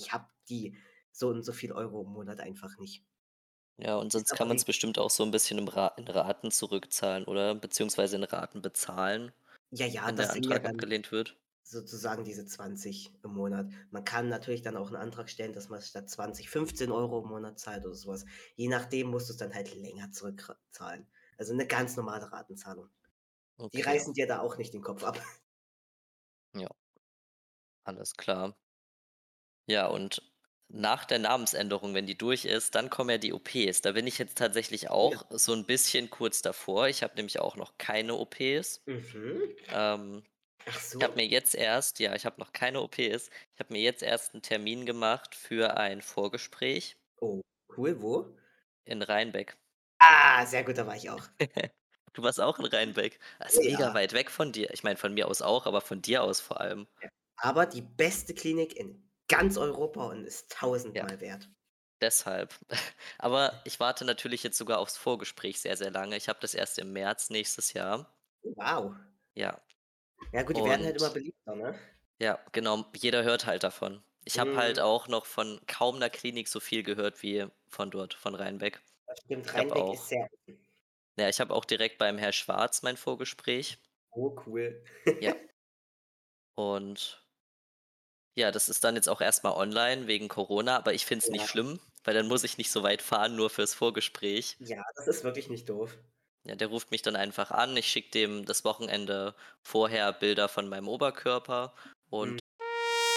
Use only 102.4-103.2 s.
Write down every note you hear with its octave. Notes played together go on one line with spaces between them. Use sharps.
A#4